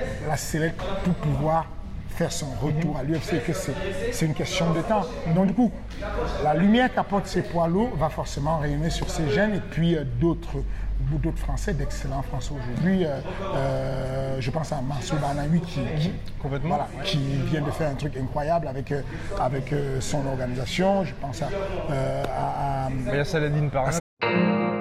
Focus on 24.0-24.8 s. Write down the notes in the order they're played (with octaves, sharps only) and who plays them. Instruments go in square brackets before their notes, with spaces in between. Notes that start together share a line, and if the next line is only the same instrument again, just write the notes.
[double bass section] G#1 F3 [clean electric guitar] A#2 A#3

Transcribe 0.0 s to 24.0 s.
la select pour pouvoir faire son retour à l'UFC, c'est une question de temps. Donc du coup, la lumière qu'apportent ces poids lourds va forcément rayonner sur ces jeunes et puis euh, d'autres beaucoup d'autres Français, d'excellents Français aujourd'hui. Euh, euh, je pense à Mansour Banawi qui, qui, Complètement. voilà, qui vient de faire un truc incroyable avec, euh, avec son organisation. Je pense à, à- à- Il y a Saladin Parnasse.